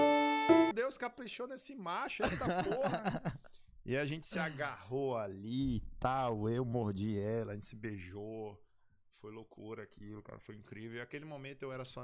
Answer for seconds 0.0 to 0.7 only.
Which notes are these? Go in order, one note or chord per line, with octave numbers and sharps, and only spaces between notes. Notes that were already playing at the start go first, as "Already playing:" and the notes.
Already playing: D4 A4
E4